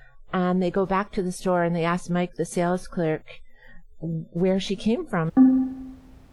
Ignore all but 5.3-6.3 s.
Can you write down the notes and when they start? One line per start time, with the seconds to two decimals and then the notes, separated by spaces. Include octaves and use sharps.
5.37 C4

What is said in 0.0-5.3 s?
And they go back to the store and they ask Mike, the sales clerk, where she came from.